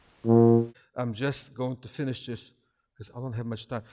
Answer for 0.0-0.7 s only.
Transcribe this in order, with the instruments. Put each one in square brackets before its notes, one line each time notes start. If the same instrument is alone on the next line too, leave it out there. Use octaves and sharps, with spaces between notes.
[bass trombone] A#2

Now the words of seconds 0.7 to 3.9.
I'm just going to finish this because I don't have much time.